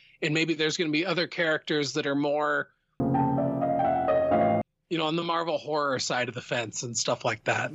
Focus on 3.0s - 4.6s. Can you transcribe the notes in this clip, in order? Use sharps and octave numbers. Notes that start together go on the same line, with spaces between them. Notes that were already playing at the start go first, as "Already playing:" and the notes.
Already playing: F1 F2 C#3 F3 A#3
G5 A5
D5 E5
D#5 F5
G5
E5 F#5
C#5 D#5
A1 A2 F3 D#5 F5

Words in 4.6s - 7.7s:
you know, on the Marvel horror side of the fence and stuff like that.